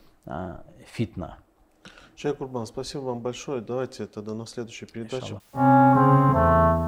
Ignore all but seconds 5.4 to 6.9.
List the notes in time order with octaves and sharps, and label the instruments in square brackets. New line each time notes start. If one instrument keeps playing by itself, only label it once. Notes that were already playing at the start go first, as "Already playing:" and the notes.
[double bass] C3 [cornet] C#4
[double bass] C#3 [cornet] C4
[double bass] E2 [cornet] A3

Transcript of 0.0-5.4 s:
а, фитна. Чай Курбан, спасибо вам большое. Давайте тогда на следующей передаче Иншаллах.